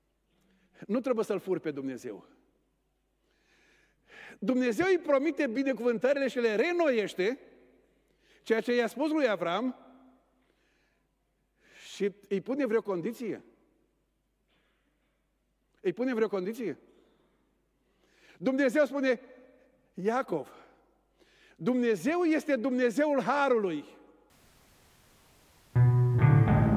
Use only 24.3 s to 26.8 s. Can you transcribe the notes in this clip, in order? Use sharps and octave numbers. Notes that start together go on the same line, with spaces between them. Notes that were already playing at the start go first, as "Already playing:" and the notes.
B2
A2 D3
A1 G#3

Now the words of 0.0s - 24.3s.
nu trebuie să-l furi pe Dumnezeu. Dumnezeu îi promite binecuvântările și le renoiește, ceea ce i-a spus lui Avram, și îi pune vreo condiție? Îi pune vreo condiție? Dumnezeu spune, Iacov, Dumnezeu este Dumnezeul Harului.